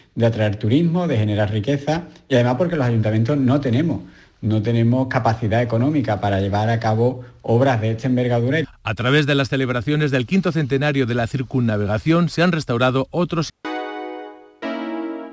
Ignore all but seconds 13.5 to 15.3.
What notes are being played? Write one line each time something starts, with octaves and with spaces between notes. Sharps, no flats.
D#4 F#4 G#4 B4 F#5
A#3 C#4 D#4 E4 A#4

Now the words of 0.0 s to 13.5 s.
de atraer turismo, de generar riqueza, y además porque los ayuntamientos no tenemos no tenemos capacidad económica para llevar a cabo obras de esta envergadura. A través de las celebraciones del quinto centenario de la circunnavegación se han restaurado otros